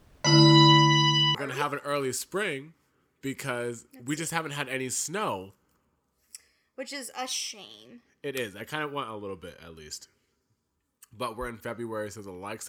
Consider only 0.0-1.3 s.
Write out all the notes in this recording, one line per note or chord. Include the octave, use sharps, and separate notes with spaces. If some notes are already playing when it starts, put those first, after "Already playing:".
D3 A3 E4 B5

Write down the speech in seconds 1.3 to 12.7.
going to have an early spring because we just haven't had any snow? Which is a shame. It is. I kind of want a little bit at least. But we're in February, so the likes